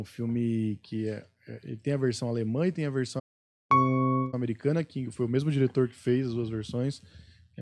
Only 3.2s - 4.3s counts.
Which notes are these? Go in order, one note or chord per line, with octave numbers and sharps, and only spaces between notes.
C3 C#6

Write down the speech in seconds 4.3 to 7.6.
americana, que foi o mesmo diretor que fez as duas versões. É